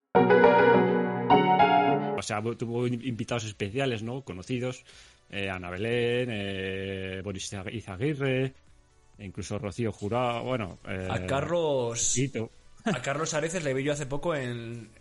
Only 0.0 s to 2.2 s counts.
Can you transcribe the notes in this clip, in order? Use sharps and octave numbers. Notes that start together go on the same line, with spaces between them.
B2 F#3 F#4 A#4
G#4 B4
A#4 D5
G#4 B4
B2 F#3
D3 F#3 F#5 A#5
F5 G#5
D3 G#3